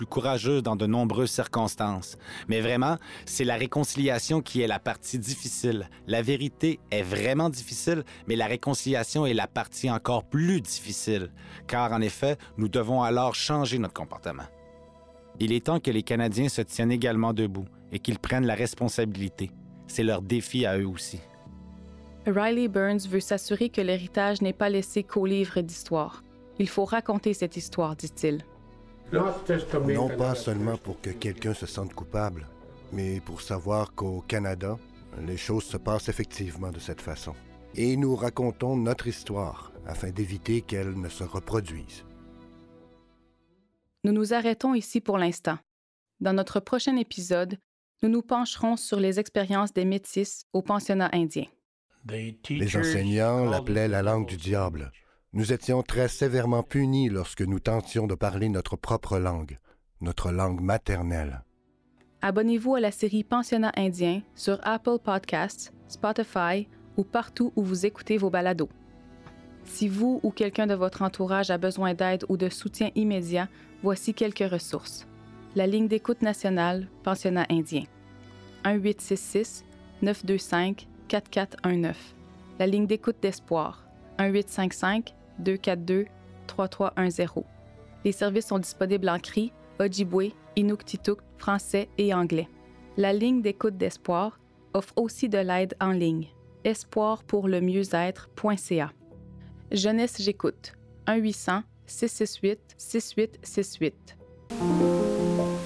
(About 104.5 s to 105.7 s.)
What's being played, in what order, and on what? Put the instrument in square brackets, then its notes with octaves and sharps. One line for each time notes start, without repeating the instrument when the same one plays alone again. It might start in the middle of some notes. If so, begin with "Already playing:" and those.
Already playing: [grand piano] G#3 A#3
[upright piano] F3
[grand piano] D#4
[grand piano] C4 [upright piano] F4
[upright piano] G#3
F3
C5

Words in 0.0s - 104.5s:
courageuse dans de nombreuses circonstances. Mais vraiment, c'est la réconciliation qui est la partie difficile. La vérité est vraiment difficile, mais la réconciliation est la partie encore plus difficile, car en effet, nous devons alors changer notre comportement. Il est temps que les Canadiens se tiennent également debout et qu'ils prennent la responsabilité. C'est leur défi à eux aussi. Riley Burns veut s'assurer que l'héritage n'est pas laissé qu'aux livres d'histoire. Il faut raconter cette histoire, dit-il. Non pas seulement pour que quelqu'un se sente coupable, mais pour savoir qu'au Canada, les choses se passent effectivement de cette façon. Et nous racontons notre histoire afin d'éviter qu'elle ne se reproduise. Nous nous arrêtons ici pour l'instant. Dans notre prochain épisode, nous nous pencherons sur les expériences des métis au pensionnat indien. Les enseignants l'appelaient la langue du diable. Nous étions très sévèrement punis lorsque nous tentions de parler notre propre langue, notre langue maternelle. Abonnez-vous à la série Pensionnat indien sur Apple Podcasts, Spotify ou partout où vous écoutez vos balados. Si vous ou quelqu'un de votre entourage a besoin d'aide ou de soutien immédiat, voici quelques ressources. La ligne d'écoute nationale Pensionnat indien. 1866 925 4419. La ligne d'écoute d'espoir 1855 242 3310. Les services sont disponibles en cri, Ojibwe, Inuktitut, français et anglais. La ligne d'écoute d'espoir offre aussi de l'aide en ligne. Espoir pour le mieux-être.ca. Jeunesse j'écoute 1 800 668 6868.